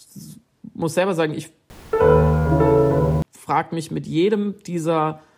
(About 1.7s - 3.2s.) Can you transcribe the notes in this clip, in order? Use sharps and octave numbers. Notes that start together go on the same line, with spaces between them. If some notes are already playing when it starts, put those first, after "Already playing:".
A4
D#2 B4
C#3 E3
A4
D#2 B4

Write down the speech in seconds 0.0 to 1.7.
muss selber sagen, ich